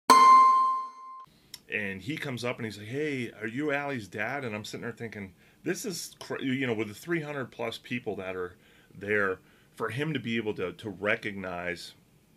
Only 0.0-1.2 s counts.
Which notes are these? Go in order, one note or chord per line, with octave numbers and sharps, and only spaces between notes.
C6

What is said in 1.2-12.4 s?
and he comes up and he's like, "Hey, are you Allie's dad?" And I'm sitting there thinking, "This is cra-, you know with the 300 plus people that are there, for him to be able to to recognize."